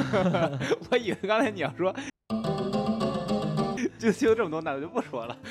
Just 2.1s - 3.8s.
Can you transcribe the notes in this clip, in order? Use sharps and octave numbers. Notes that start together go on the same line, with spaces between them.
A2
E3 G3
B2
G#3 C4 F4
A2
F#3 A3 C#4
F3
G#3 C4 D#4
D#3
G3 A#3 D#4